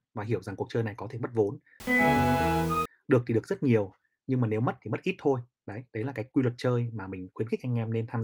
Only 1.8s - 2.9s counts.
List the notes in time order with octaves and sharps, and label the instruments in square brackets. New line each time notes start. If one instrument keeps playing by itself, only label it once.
[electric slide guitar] B3
[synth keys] C#2 D3 [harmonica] B4 E5 G#5
[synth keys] F#2 C#3
[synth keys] E2 A#4 [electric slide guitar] E3
[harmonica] D#6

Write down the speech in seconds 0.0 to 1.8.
và hiểu rằng cuộc chơi này có thể mất vốn.